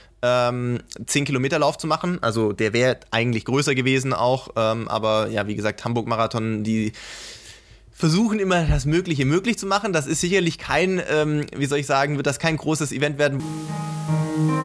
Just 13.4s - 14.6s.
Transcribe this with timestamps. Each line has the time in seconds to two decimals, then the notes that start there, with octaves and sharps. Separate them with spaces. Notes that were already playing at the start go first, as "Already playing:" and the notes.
Already playing: D#3 G#3
13.68 G#3
14.08 D#3
14.48 C4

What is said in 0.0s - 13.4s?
ähm, 10 Kilometer Lauf zu machen. Also der wäre eigentlich größer gewesen auch, ähm, aber ja, wie gesagt, Hamburg-Marathon, die versuchen immer das Mögliche möglich zu machen. Das ist sicherlich kein, ähm, wie soll ich sagen, wird das kein großes Event werden,